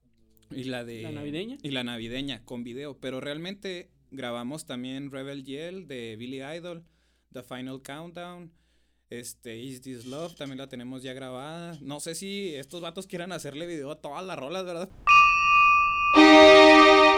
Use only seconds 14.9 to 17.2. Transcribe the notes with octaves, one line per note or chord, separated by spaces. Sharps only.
D6 D#7 F7
D#4 G4 D#5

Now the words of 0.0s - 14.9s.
Y la de. ¿La navideña? Y la navideña con video. Pero realmente grabamos también Rebel Yell de Billy Idol. The Final Countdown. Este, Is This Love también la tenemos ya grabada. No sé si estos vatos quieran hacerle video a todas las rolas, ¿verdad?